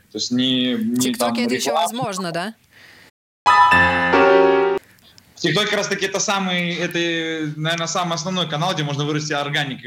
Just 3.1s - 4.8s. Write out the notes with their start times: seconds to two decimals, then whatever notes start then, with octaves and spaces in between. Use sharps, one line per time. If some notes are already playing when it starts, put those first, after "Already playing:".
3.46 G#5 B5 D#6 E6 A6
3.71 F2 A6 E7
4.13 C#4 F#4 G4 A#4